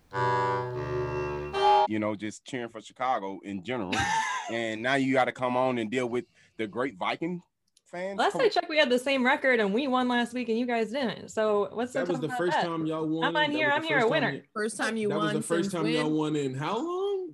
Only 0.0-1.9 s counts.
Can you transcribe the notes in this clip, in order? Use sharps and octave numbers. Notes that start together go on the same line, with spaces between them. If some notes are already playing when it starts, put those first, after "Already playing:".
G2 B2
D2
D#3 G4 G#4 A#4